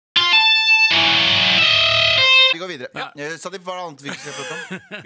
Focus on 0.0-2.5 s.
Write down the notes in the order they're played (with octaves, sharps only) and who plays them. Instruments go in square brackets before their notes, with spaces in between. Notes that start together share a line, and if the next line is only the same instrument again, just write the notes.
[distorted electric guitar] F4
A5
E3 F#3
D#5 E5
C5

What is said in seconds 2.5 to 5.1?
vi går videre. Ja. Eh, Sandeep, hva er det annet vi skal prate om?